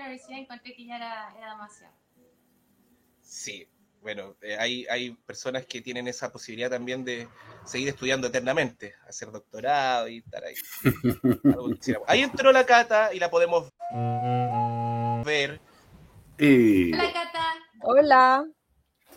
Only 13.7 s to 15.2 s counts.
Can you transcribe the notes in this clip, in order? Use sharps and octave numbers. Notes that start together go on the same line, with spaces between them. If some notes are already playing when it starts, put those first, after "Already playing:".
F5
A#2 F#5
B2
A#2 G#5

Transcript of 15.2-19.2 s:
ver. Eh, Hola Cata. Hola,